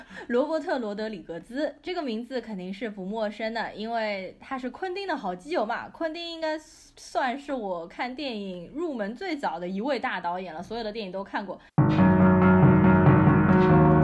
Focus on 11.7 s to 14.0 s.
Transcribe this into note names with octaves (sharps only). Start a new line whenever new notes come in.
G#1
F#2
F#2
F#2
G#1
F#2
G#1
G#1
F#3
D#2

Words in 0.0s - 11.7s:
罗伯特·罗德里格兹这个名字肯定是不陌生的，因为他是昆汀的好基友嘛，昆汀应该。算是我看电影入门最早的一位大导演了，所有的电影都看过。